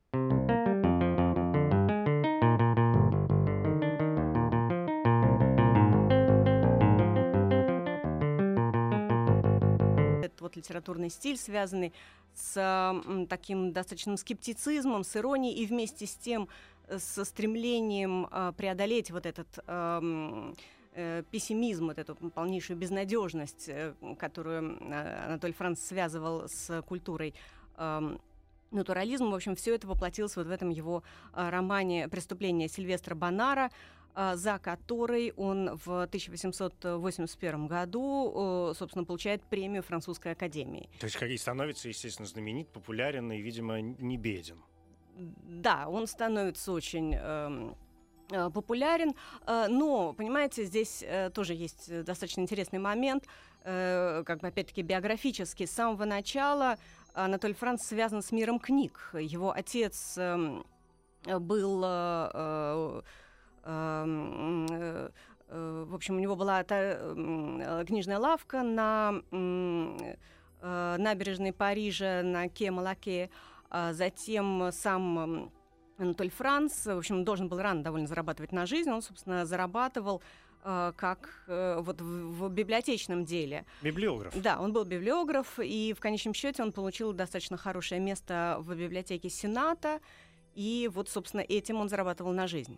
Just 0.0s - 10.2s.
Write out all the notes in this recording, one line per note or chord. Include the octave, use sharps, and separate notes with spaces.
C3
C2
A#3
G3
F2
F3
F2
F2
D3
G2
G#3
D3
D#4
A#2
A#2
A#2
G1
G1
G1
D3
D#3
D4
D#3
D#2
A#2
A#2
F3
D#4
A#2
C2
C2
A#2
G#2
G#1
C4
G#1
C4
A#1
G#2
F3
C4
G2
C4
F3
D4
D#2
D3
G3
A#2
A#2
G#3
A#2
G#1
G#1
G#1
G#1
D3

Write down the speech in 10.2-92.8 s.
этот вот литературный стиль, связанный с таким достаточным скептицизмом, с иронией и вместе с тем со стремлением преодолеть вот этот эм, э, пессимизм, вот эту полнейшую безнадежность, э, которую э, Анатолий Франц связывал с культурой. эм, Натурализм, в общем, все это воплотилось вот в этом его э, романе «Преступление Сильвестра Бонара», э, за который он в 1881 году, э, собственно, получает премию Французской академии. То есть, как и становится, естественно, знаменит, популярен и, видимо, не беден. Да, он становится очень эм, э, популярен, э, но, понимаете, здесь э, тоже есть э, достаточно интересный момент, э, как бы, опять-таки, биографический. С самого начала Анатолий Франц связан с миром книг. Его отец эм, был... э, э, эм, э, э, в общем, у него была та, м, э, книжная лавка на э, набережной Парижа, на Ке-Малаке. А затем сам Анатоль Франц, в общем, должен был рано довольно зарабатывать на жизнь. Он, собственно, зарабатывал э, как э, вот в, в библиотечном деле. Библиограф. Да, он был библиограф, и в конечном счете он получил достаточно хорошее место в библиотеке Сената. И вот, собственно, этим он зарабатывал на жизнь.